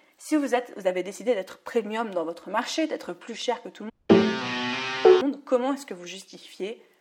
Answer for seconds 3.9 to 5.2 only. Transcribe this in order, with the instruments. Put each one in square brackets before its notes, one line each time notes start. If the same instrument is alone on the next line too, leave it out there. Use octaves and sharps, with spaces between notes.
[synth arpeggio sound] A2 F#3 A3 E4 G4 [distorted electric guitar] C3
[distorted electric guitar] B2
C3
[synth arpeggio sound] F#4 A4